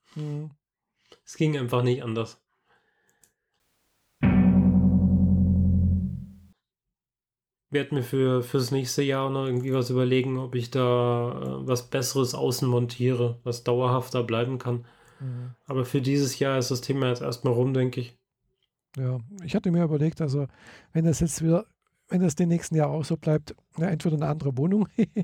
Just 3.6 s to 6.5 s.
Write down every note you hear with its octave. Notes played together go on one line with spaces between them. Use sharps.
F1 F#3 G3 B3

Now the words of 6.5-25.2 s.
Werde mir für fürs nächste Jahr noch irgendwie was überlegen, ob ich da äh, was Besseres außen montiere, was dauerhafter bleiben kann. Mhm. Aber für dieses Jahr ist das Thema jetzt erstmal rum, denke ich. Ja, ich hatte mir überlegt, also wenn das jetzt wieder, wenn das den nächsten Jahr auch so bleibt, na, entweder eine andere Wohnung,